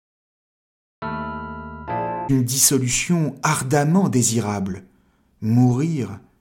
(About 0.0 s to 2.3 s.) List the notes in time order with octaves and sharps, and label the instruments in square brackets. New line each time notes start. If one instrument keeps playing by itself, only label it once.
[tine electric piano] D#2 [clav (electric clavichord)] A3 [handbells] B5 E6 F6
[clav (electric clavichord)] A#1 E4 [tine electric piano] F4 G#4 D5 [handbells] A5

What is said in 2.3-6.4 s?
une dissolution ardemment désirable. Mourir,